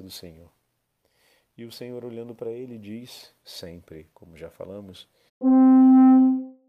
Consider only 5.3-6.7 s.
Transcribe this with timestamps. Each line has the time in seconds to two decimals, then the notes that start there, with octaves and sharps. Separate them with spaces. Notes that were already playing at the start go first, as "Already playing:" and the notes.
5.42 C4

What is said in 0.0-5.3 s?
do Senhor. E o Senhor, olhando para ele, diz sempre, como já falamos